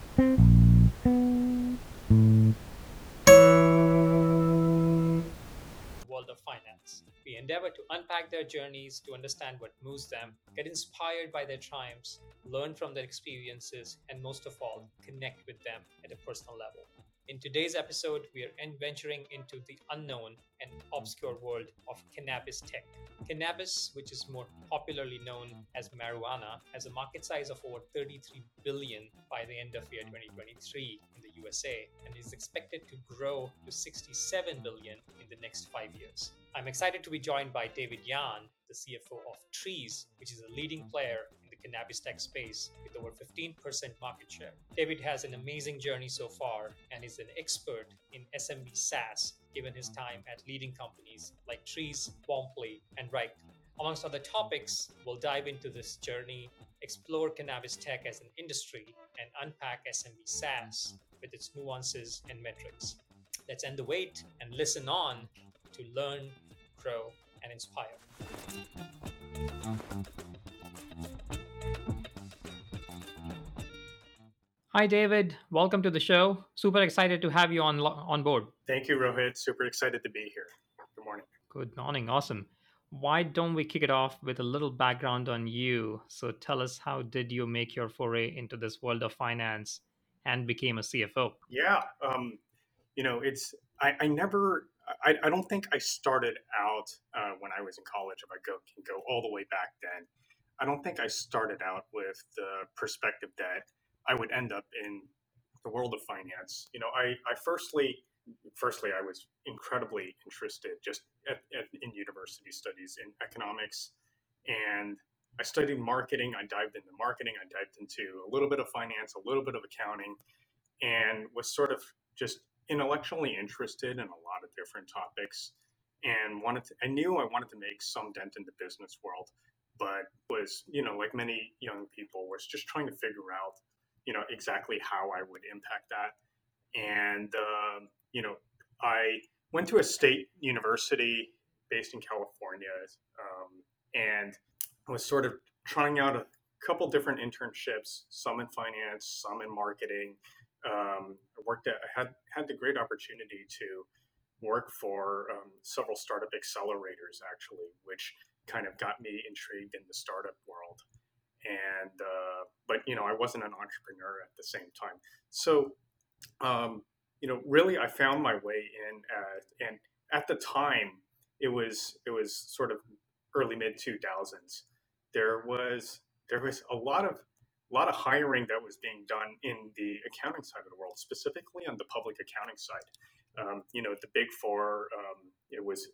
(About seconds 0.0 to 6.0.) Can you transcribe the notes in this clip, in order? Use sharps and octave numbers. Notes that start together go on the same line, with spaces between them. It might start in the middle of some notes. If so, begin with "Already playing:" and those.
C4
A#1
B3
A2
E3 C#5